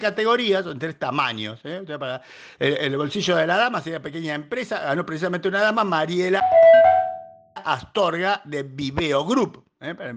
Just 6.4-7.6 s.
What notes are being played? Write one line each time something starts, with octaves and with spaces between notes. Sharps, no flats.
F#5
E5
E5
G6
F#5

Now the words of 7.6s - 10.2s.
Astorga de Viveo Group. ¿eh?